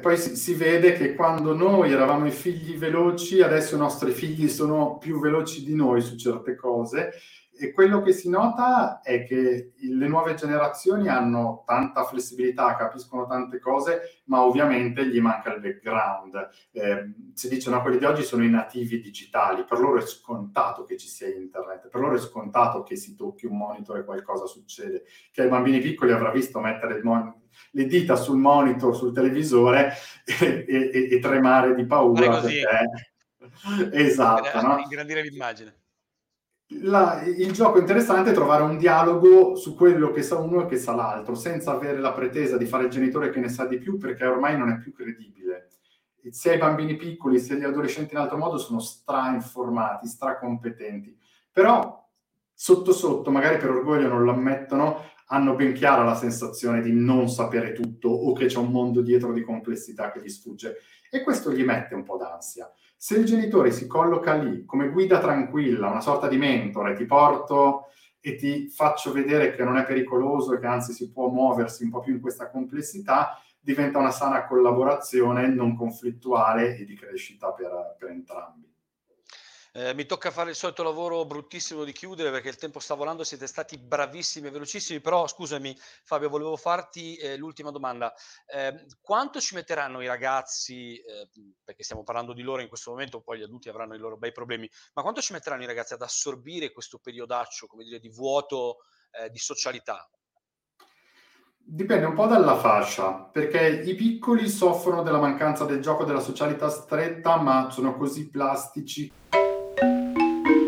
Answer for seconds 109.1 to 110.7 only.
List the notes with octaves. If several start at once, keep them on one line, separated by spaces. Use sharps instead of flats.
G4 D5 E5 B5
B3 C#5
E4 G#5
C#4 D#4 E4 A#4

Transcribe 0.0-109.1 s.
poi si, si, vede che quando noi eravamo i figli veloci, adesso i nostri figli sono più veloci di noi su certe cose e quello che si nota è che le nuove generazioni hanno tanta flessibilità, capiscono tante cose, ma ovviamente gli manca il background. Eh, si dice, no, quelli di oggi sono i nativi digitali, per loro è scontato che ci sia internet, per loro è scontato che si tocchi un monitor e qualcosa succede. Che ai bambini piccoli avrà visto mettere mon- le dita sul monitor, sul televisore e, e, e tremare di paura. Perché... Esatto. No? Ingrandire l'immagine la, il gioco interessante è trovare un dialogo su quello che sa uno e che sa l'altro, senza avere la pretesa di fare il genitore che ne sa di più, perché ormai non è più credibile. Sia i bambini piccoli sia gli adolescenti in altro modo sono stra-informati, stra-competenti. Però sotto sotto, magari per orgoglio non lo ammettono, hanno ben chiara la sensazione di non sapere tutto o che c'è un mondo dietro di complessità che gli sfugge. E questo gli mette un po' d'ansia. Se il genitore si colloca lì come guida tranquilla, una sorta di mentore, ti porto e ti faccio vedere che non è pericoloso e che anzi si può muoversi un po' più in questa complessità, diventa una sana collaborazione non conflittuale e di crescita per, per entrambi. Eh, mi tocca fare il solito lavoro bruttissimo di chiudere perché il tempo sta volando, siete stati bravissimi e velocissimi, però scusami Fabio, volevo farti eh, l'ultima domanda. Eh, quanto ci metteranno i ragazzi, eh, perché stiamo parlando di loro in questo momento, poi gli adulti avranno i loro bei problemi, ma quanto ci metteranno i ragazzi ad assorbire questo periodaccio, come dire, di vuoto eh, di socialità? Dipende un po' dalla fascia, perché i piccoli soffrono della mancanza del gioco della socialità stretta, ma sono così plastici